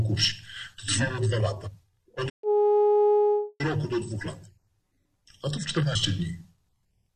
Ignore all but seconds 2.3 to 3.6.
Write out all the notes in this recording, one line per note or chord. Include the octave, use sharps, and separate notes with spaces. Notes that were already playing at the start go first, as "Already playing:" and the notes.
G#4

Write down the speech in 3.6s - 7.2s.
roku do dwóch lat. A to w 14 dni.